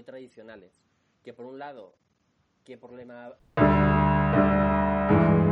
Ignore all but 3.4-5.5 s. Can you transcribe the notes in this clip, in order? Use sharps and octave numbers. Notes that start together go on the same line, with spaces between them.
D2 D3 G3
D2 D3 G3
G2 E3 G#3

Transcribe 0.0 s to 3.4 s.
tradicionales. Que por un lado, ¿qué problema